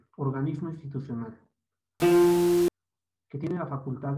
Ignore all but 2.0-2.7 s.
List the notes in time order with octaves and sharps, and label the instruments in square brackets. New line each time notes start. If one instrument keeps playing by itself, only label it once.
[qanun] F3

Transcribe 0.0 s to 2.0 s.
organismo institucional